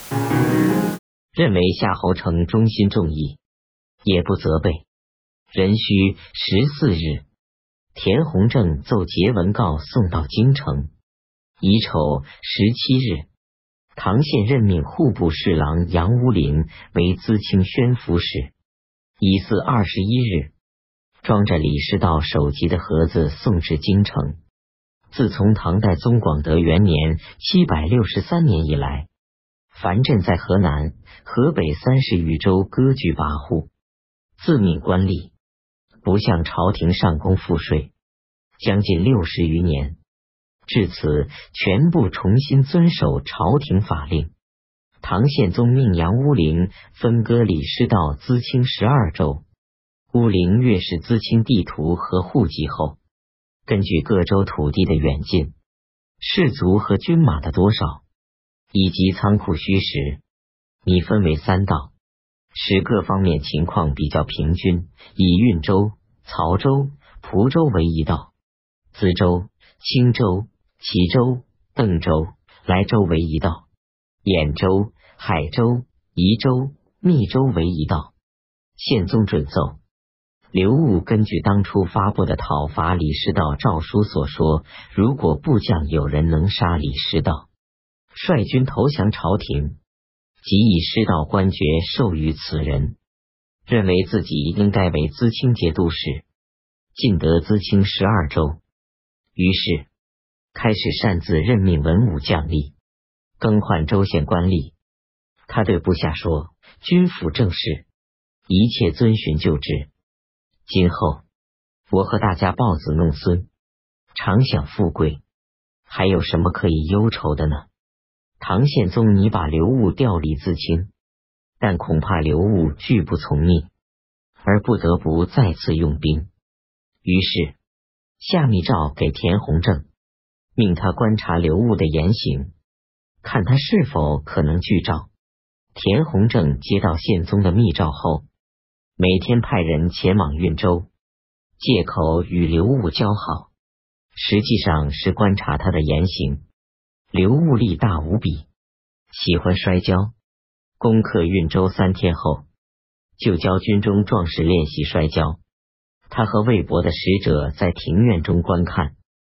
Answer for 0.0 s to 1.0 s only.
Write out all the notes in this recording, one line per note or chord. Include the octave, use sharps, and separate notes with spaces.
A#2 C#3
B2 D#3
D#3 F#3
F#3
F3 G#3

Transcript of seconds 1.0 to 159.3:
认为夏侯成忠心重义，也不责备。壬戌十四日，田弘正奏节文告送到京城。乙丑十七日，唐宪任命户部侍郎杨乌林为资清宣抚使。乙巳二十一日，装着李师道首级的盒子送至京城。自从唐代宗广德元年（七百六十三年）以来，樊镇在河南、河北三十余州割据跋扈，自命官吏，不向朝廷上供赋税，将近六十余年。至此，全部重新遵守朝廷法令。唐宪宗命杨乌陵分割李师道资清十二州。乌陵阅视资清地图和户籍后，根据各州土地的远近、士卒和军马的多少，以及仓库虚实，拟分为三道，使各方面情况比较平均。以运州、曹州、蒲州为一道，淄州、青州。齐州、邓州、莱州为一道，兖州、海州、宜州、密州为一道。宪宗准奏，刘武根据当初发布的讨伐李师道诏书所说，如果部将有人能杀李师道，率军投降朝廷，即以师道官爵授予此人，认为自己应该为资清节度使，尽得资清十二州。于是。开始擅自任命文武将吏，更换州县官吏。他对部下说：“军府政事，一切遵循旧制。今后我和大家抱子弄孙，常享富贵，还有什么可以忧愁的呢？”唐宪宗拟把刘悟调离自清，但恐怕刘悟拒不从命，而不得不再次用兵。于是下密诏给田弘正。命他观察刘悟的言行，看他是否可能拒诏。田弘正接到宪宗的密诏后，每天派人前往运州，借口与刘悟交好，实际上是观察他的言行。刘戊力大无比，喜欢摔跤。攻克运州三天后，就教军中壮士练习摔跤。他和魏博的使者在庭院中观看。